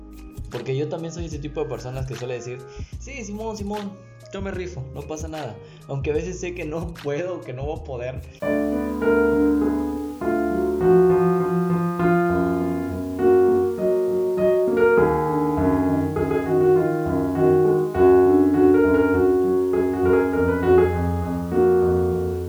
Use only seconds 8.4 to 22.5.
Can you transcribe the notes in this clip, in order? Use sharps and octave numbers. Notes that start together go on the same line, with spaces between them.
D2 D5
B3
D2 A#4
D3
B3 G#4
B3
D2 F4
F#3
F3 F#4
F3
F3
F3
F3 F4
F#2
B3
F#2
A#3 F#4
A#3
F#3 D#5
F#3
F#3 D#5
A#3
A#4
D#2 G#4
D3
F#2
D#3
F#2 G#4
G#4
D#3 F#4
F#4
D#3 F4
F#2
D#3 F#4
G#3
F#2 F#4
D3
D3 F#4
A#4
F#2
A#4
F#2 F#4
F#3
F#2 G#4
F#4
F#2 A#4
G#4
F2 A#4
B4
F2 F#4
G#4
F2
F2
A#3 F#4
F2
F2